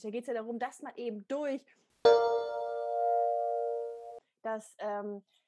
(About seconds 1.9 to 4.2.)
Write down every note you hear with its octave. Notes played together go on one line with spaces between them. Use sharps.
A#4 D5 F5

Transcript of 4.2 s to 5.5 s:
das ähm,